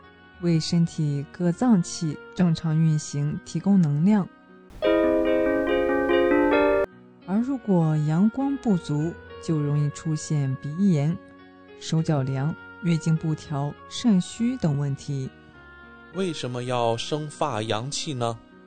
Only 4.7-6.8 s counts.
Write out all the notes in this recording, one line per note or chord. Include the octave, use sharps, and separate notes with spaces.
E4 G#4 C5 D#5
C4
E4 G#4 C5 D#5
C#4
F4 G#4 C5
C#4
F4 G#4 C5
D4
G4 A#4 D5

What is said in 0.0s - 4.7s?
为身体各脏器正常运行提供能量，